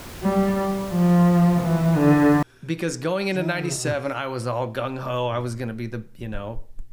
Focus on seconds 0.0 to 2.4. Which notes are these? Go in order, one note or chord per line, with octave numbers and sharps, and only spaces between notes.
G3
F3
E3
D3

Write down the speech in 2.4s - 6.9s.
Because going into '97, I was all gung ho. I was going to be the you know